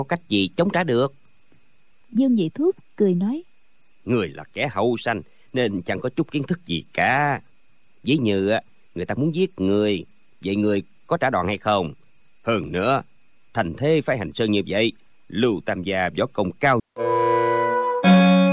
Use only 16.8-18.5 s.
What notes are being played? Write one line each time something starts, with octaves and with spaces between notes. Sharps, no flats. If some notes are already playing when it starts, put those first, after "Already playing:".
A#2 B4
F#3 C#4